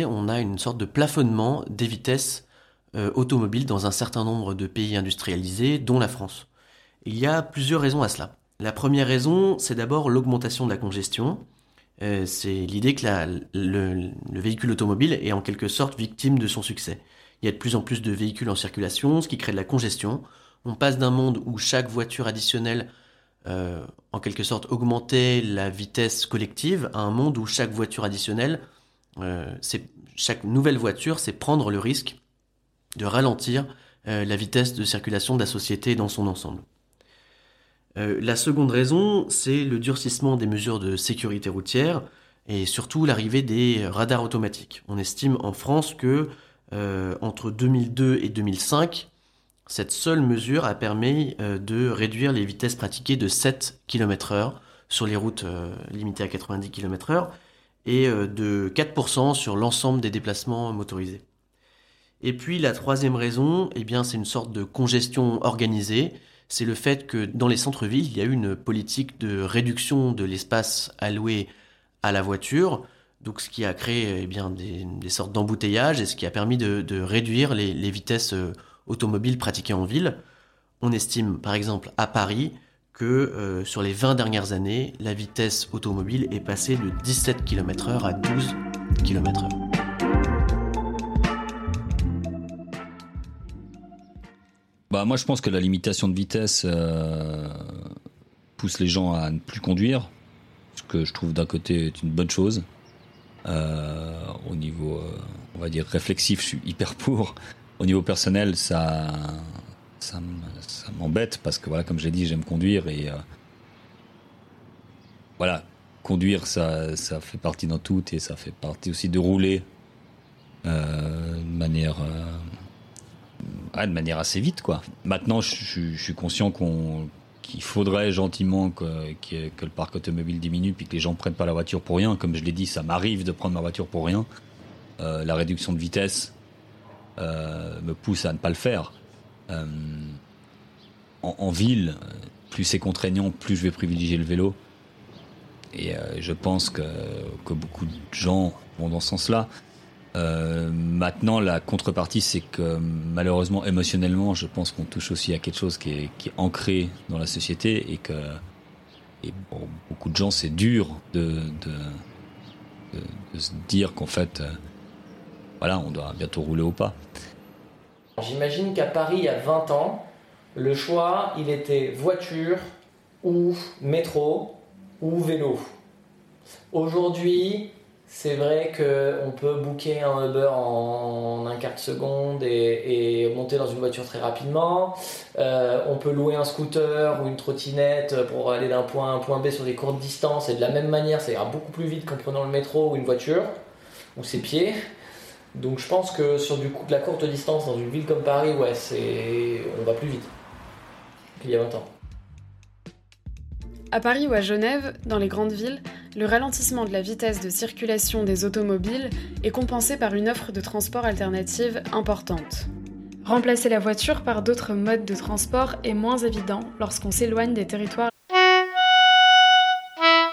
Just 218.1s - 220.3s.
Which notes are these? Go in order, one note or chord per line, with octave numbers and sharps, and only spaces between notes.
F#4
F#5
E4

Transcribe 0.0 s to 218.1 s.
On a une sorte de plafonnement des vitesses euh, automobile dans un certain nombre de pays industrialisés, dont la France. Il y a plusieurs raisons à cela. La première raison, c'est d'abord l'augmentation de la congestion. Euh, c'est l'idée que le, véhicule automobile est en quelque sorte victime de son succès. Il y a de plus en plus de véhicules en circulation, ce qui crée de la congestion. On passe d'un monde où chaque voiture additionnelle, euh, en quelque sorte, augmentait la vitesse collective, à un monde où chaque voiture additionnelle, c'est chaque nouvelle voiture, c'est prendre le risque de ralentir euh, la vitesse de circulation de la société dans son ensemble. Euh, la seconde raison, c'est le durcissement des mesures de sécurité routière et surtout l'arrivée des radars automatiques. On estime en France que euh, entre 2002 et 2005, cette seule mesure a permis de réduire les vitesses pratiquées de 7 km heure sur les routes limitées à 90 km heure et de 4% sur l'ensemble des déplacements motorisés. Et puis la troisième raison, eh bien, c'est une sorte de congestion organisée. C'est le fait que dans les centres-villes, il y a eu une politique de réduction de l'espace alloué à la voiture, donc ce qui a créé eh bien des, sortes d'embouteillages et ce qui a permis de, réduire les, vitesses euh, automobiles pratiquées en ville. On estime par exemple à Paris que euh, sur les 20 dernières années, la vitesse automobile est passée de 17 km/h à 12 km/h. Bah moi je pense que la limitation de vitesse euh, pousse les gens à ne plus conduire, ce que je trouve d'un côté est une bonne chose. Euh, au niveau, euh, on va dire réflexif, je suis hyper pour. Au niveau personnel, ça, ça, m'embête parce que voilà, comme j'ai dit, j'aime conduire et voilà, conduire ça, ça fait partie dans tout et ça fait partie aussi de rouler de manière de manière assez vite, quoi. Maintenant, je, suis conscient qu'on qu'il faudrait gentiment que, le parc automobile diminue puis que les gens prennent pas la voiture pour rien. Comme je l'ai dit, ça m'arrive de prendre ma voiture pour rien. Euh, la réduction de vitesse euh, me pousse à ne pas le faire. Euh, en, ville, plus c'est contraignant, plus je vais privilégier le vélo. Et je pense que, que beaucoup de gens vont dans ce sens-là. Euh, maintenant, la contrepartie, c'est que malheureusement, émotionnellement, je pense qu'on touche aussi à quelque chose qui est, ancré dans la société et que pour beaucoup de gens, c'est dur de, se dire qu'en fait, euh, voilà, on doit bientôt rouler au pas. J'imagine qu'à Paris, il y a 20 ans, le choix, il était voiture ou métro ou vélo. Aujourd'hui, c'est vrai qu'on peut booker un Uber en un quart de seconde et, monter dans une voiture très rapidement. Euh, on peut louer un scooter ou une trottinette pour aller d'un point A à un point B sur des courtes distances et de la même manière, ça ira beaucoup plus vite qu'en prenant le métro ou une voiture ou ses pieds. Donc je pense que sur du coup de la courte distance dans une ville comme Paris, ouais, c'est on va plus vite qu'il y a 20 ans. À Paris ou à Genève, dans les grandes villes, le ralentissement de la vitesse de circulation des automobiles est compensé par une offre de transport alternative importante. Remplacer la voiture par d'autres modes de transport est moins évident lorsqu'on s'éloigne des territoires